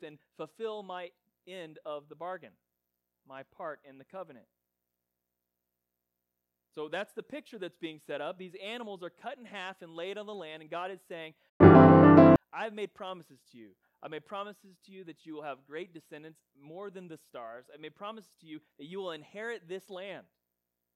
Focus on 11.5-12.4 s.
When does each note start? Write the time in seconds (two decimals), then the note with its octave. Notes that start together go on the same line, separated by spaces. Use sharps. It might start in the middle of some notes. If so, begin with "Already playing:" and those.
11.60 G1 G2 E3 G3 D4 F#4
11.74 C4 E4
11.89 C4
12.03 D4
12.17 C4 E4